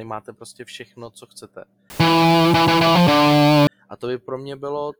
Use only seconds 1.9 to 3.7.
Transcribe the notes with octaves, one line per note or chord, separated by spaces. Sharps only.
E3
E3
E3
E3
F3
D3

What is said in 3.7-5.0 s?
A to by pro mě bylo,